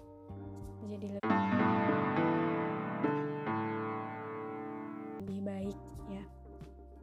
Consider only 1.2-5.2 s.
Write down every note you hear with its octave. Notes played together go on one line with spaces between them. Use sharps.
A2
G2
B2
A2
D3
E3
D3
A2